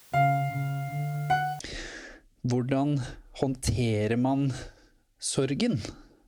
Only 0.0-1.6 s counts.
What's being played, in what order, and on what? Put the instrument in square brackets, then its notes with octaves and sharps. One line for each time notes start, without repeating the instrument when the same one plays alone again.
[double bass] C#3 [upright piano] F5
[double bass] C#3
D3
[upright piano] F#5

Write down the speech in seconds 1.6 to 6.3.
hvordan håndterer man sorgen?